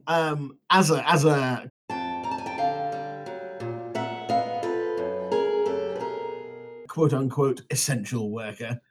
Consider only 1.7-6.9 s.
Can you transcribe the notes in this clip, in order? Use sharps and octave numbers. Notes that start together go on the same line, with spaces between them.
F2 G5 A5
G3 A#5
A5
G#5
G5 A5
D3 F5 G5
G3
F#3
A#2
A#2 E5 F#5
B3 D#5 F5
F3 A4 B4
F#2
C#3 G#4 A#4
F#2 G4 A4
B4
B2 G#4 A#4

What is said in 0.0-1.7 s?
um, as a as a